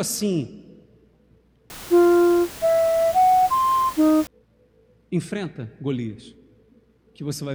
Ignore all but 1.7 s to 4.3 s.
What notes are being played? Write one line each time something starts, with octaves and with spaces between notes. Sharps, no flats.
F4
E5
F#5
C6
D#4